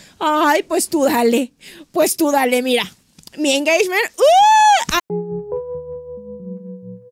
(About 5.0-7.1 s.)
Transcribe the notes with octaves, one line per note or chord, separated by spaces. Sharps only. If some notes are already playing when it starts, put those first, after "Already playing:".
F3 G#4
C#2
D#2 B4
D#2
D#2
G#3
F#3
F#3
A#2